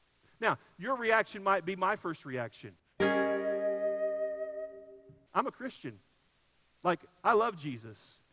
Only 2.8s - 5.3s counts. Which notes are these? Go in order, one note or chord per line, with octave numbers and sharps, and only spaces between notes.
G3 C#4 G4 G#4 A#4 D#5 G#6